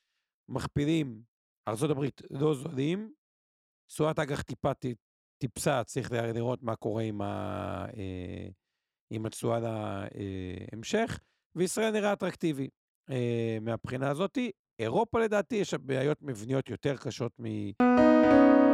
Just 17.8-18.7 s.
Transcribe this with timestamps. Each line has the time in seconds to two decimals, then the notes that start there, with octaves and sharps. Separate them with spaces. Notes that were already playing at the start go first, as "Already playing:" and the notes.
Already playing: B3
17.97 D#4
18.23 B3
18.31 C#4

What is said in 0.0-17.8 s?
מכפילים ארה"ב לא זולים, תשואת אג"ח טיפה טיפסה, צריך לראות מה קורה עם, אה, עם התשואה להמשך, וישראל נראה אטרקטיבי אה, מהבחינה הזאתי. אירופה לדעתי יש בעיות מבניות יותר קשות